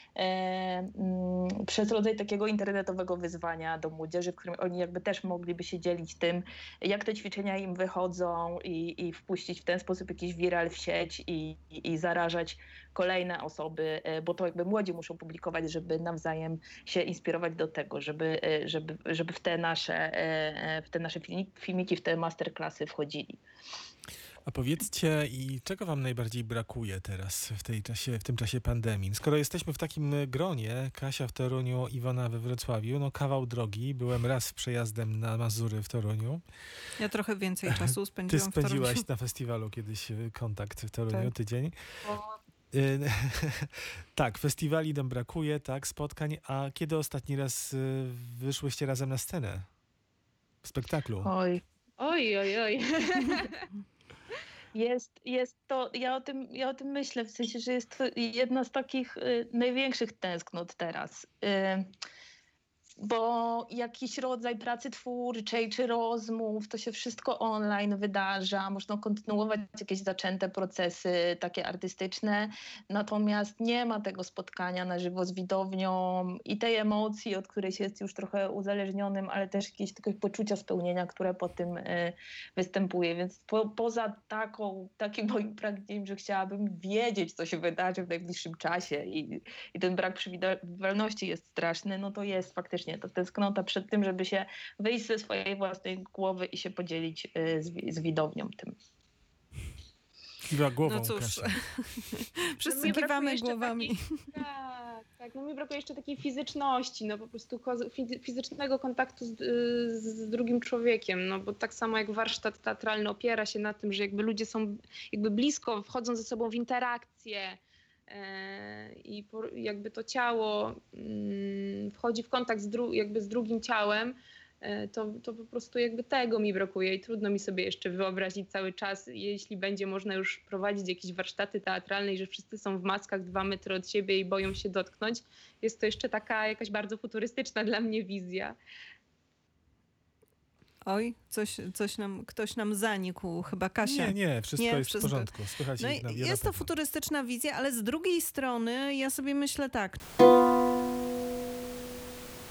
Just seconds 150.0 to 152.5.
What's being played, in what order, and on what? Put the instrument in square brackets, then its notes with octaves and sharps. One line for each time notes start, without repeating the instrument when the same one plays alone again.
[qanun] B3 F4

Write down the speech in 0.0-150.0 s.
mm, przez rodzaj takiego internetowego wyzwania do młodzieży, w którym oni jakby też mogliby się dzielić tym, jak te ćwiczenia im wychodzą i, i wpuścić w ten sposób jakiś viral w sieć i, i, i zarażać kolejne osoby, e, bo to jakby młodzi muszą publikować, żeby nawzajem się inspirować do tego, żeby, e, żeby, żeby w te nasze, e, w te nasze filmi- filmiki, w te masterclassy wchodzili. A powiedzcie, i czego wam najbardziej brakuje teraz w, tej czasie, w tym czasie pandemii? Skoro jesteśmy w takim gronie, Kasia w Toruniu, Iwona we Wrocławiu, no kawał drogi. Byłem raz przejazdem na Mazury w Toruniu. Ja trochę więcej czasu Ty spędziłam w Toruniu. spędziłaś na festiwalu kiedyś y, kontakt w Toruniu, Tak. tydzień. Y, tak, festiwali nam brakuje, tak, spotkań. A kiedy ostatni raz wyszłyście razem na scenę? W spektaklu? Oj, Oj, oj, oj. Jest, jest to, ja o, tym, ja o tym myślę, w sensie, że jest to jedna z takich y, największych tęsknot teraz. Y, bo jakiś rodzaj pracy twórczej czy rozmów, to się wszystko online wydarza, można kontynuować jakieś zaczęte procesy takie artystyczne, natomiast nie ma tego spotkania na żywo z widownią i tej emocji, od której się jest już trochę uzależnionym, ale też jakiegoś takiego poczucia spełnienia, które po tym y, występuje. Więc po, poza taką, takim moim pragnieniem, że chciałabym wiedzieć, co się wydarzy w najbliższym czasie i, i ten brak przewidywalności jest straszny, no to jest faktycznie ta tęsknota przed tym, żeby się wyjść ze swojej własnej głowy i się podzielić y, z, z widownią tym. Kiwa głową, No cóż, wszyscy brakuje kiwamy głowami. takiej- Tak, tak. No mi brakuje jeszcze takiej fizyczności, no po prostu fizycznego kontaktu z, z drugim człowiekiem, no bo tak samo jak warsztat teatralny opiera się na tym, że jakby ludzie są jakby blisko, wchodzą ze sobą w interakcję i jakby to ciało mm, wchodzi w kontakt z, dru- jakby z drugim ciałem, e, to, to po prostu jakby tego mi brakuje i trudno mi sobie jeszcze wyobrazić cały czas, jeśli będzie można już prowadzić jakieś warsztaty teatralne i że wszyscy są w maskach dwa metry od siebie i boją się dotknąć. Jest to jeszcze taka jakaś bardzo futurystyczna dla mnie wizja. Oj, coś, coś nam, ktoś nam zanikł, chyba Kasia. Nie, nie, wszystko Nie, jest wszystko. w porządku. Słychać No i jest to futurystyczna wizja, ale z drugiej strony ja sobie myślę tak,